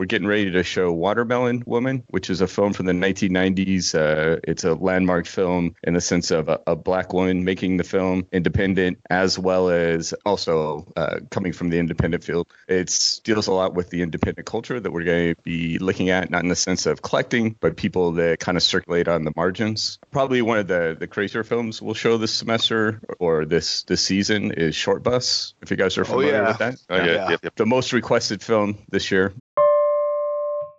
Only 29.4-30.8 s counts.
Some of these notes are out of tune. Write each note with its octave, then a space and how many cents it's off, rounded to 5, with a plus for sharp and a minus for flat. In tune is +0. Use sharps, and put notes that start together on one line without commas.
D5 +0 C6 +20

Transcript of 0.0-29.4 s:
We're getting ready to show Watermelon Woman, which is a film from the 1990s. Uh, it's a landmark film in the sense of a, a black woman making the film independent, as well as also uh, coming from the independent field. It deals a lot with the independent culture that we're going to be looking at, not in the sense of collecting, but people that kind of circulate on the margins. Probably one of the the crazier films we'll show this semester or this this season is Short Bus. If you guys are Oh, familiar yeah. with that. Oh, yeah, Yeah. Yep, yep. the most requested film this year.